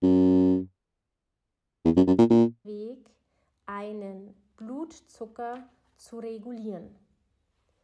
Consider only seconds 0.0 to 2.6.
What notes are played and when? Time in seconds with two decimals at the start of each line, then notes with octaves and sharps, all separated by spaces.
0.03 F#2
1.85 E2
1.96 F#2
2.07 F#2
2.19 A#2
2.30 A#2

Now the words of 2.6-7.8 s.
Weg, einen Blutzucker zu regulieren.